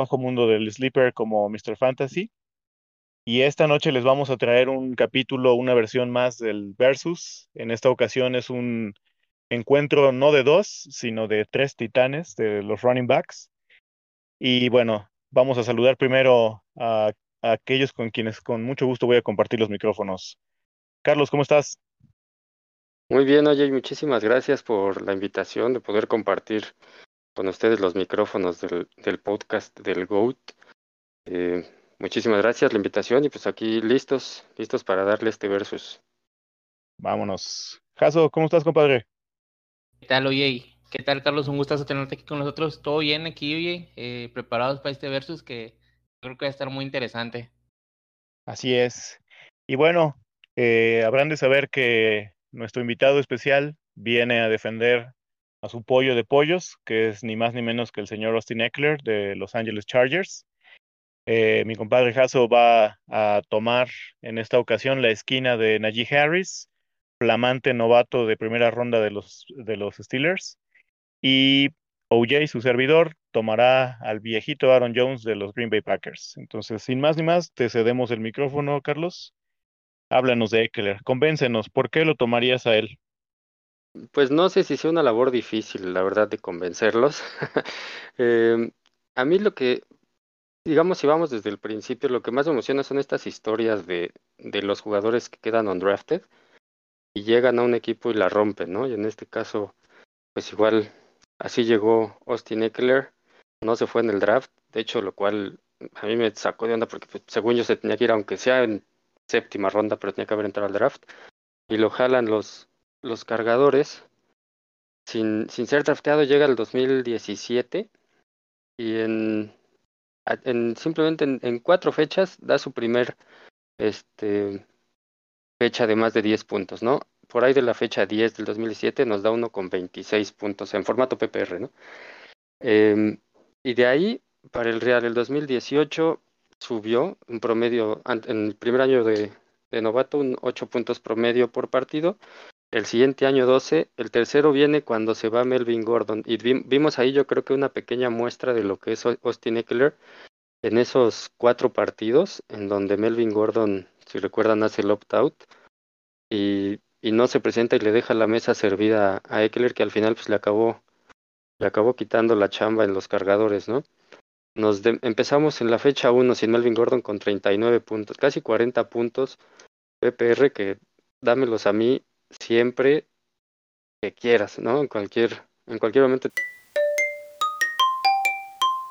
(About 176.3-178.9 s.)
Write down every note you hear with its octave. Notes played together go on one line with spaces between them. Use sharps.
B6
D5
C7
D#6
A#6
C6
G5
D7
C6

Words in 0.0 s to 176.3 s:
bajo mundo del Sleeper como Mr. Fantasy. Y esta noche les vamos a traer un capítulo, una versión más del Versus. En esta ocasión es un encuentro no de dos, sino de tres titanes de los running backs. Y bueno, vamos a saludar primero a, aquellos con quienes con mucho gusto voy a compartir los micrófonos. Carlos, ¿cómo estás? Muy bien, oye, muchísimas gracias por la invitación de poder compartir con ustedes los micrófonos del, podcast del GOAT. Eh, muchísimas gracias la invitación y pues aquí listos, listos para darle este versus. Vámonos. Jaso, ¿cómo estás, compadre? ¿Qué tal, oye? ¿Qué tal, Carlos? Un gustazo tenerte aquí con nosotros. ¿Todo bien aquí, oye? Eh, ¿Preparados para este versus que creo que va a estar muy interesante? Así es. Y bueno, eh, habrán de saber que nuestro invitado especial viene a defender a su pollo de pollos, que es ni más ni menos que el señor Austin Eckler de Los Angeles Chargers. Eh, mi compadre Jaso va a tomar en esta ocasión la esquina de Najee Harris, flamante novato de primera ronda de los, de los Steelers. Y OJ, su servidor, tomará al viejito Aaron Jones de los Green Bay Packers. Entonces, sin más ni más, te cedemos el micrófono, Carlos. Háblanos de Eckler, convéncenos, ¿por qué lo tomarías a él? Pues no sé si sea una labor difícil, la verdad, de convencerlos. Em, a mí lo que, digamos, si vamos desde el principio, lo que más me emociona son estas historias de, de los jugadores que quedan undrafted y llegan a un equipo y la rompen, ¿no? Y en este caso, pues igual así llegó Austin Eckler, no se fue en el draft, de hecho, lo cual a mí me sacó de onda porque pues, según yo se tenía que ir, aunque sea en séptima ronda, pero tenía que haber entrado al draft, y lo jalan los, los cargadores. Sin, sin ser drafteado llega el 2017 y en, en simplemente en, en, cuatro fechas da su primer este fecha de más de 10 puntos, ¿no? Por ahí de la fecha 10 del 2007 nos da uno con 26 puntos en formato PPR, ¿no? Eh, y de ahí, para el Real, el 2018 subió un promedio, en el primer año de, de novato, un 8 puntos promedio por partido. El siguiente año 12, el tercero viene cuando se va Melvin Gordon. Y vimos ahí yo creo que una pequeña muestra de lo que es Austin Eckler en esos cuatro partidos en donde Melvin Gordon si recuerdan, hace el opt-out y, y, no se presenta y le deja la mesa servida a Eckler, que al final pues le acabó, le acabó quitando la chamba en los cargadores, ¿no? Nos empezamos en la fecha 1 sin Melvin Gordon con 39 puntos, casi 40 puntos PPR que dámelos a mí siempre que quieras, ¿no? En cualquier, en cualquier momento